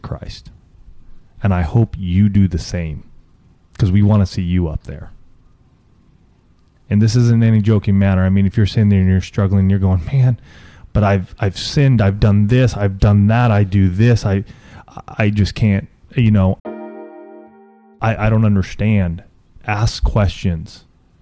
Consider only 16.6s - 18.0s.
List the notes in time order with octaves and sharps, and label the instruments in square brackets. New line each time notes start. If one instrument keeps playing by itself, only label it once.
[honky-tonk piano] A3 G4 A#4 [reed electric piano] D#4 F4 D#5